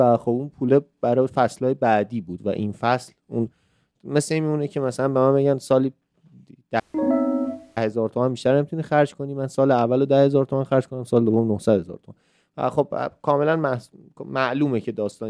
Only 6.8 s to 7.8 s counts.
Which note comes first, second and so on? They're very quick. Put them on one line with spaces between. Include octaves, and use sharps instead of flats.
D#4 C#5 B3 C4 E5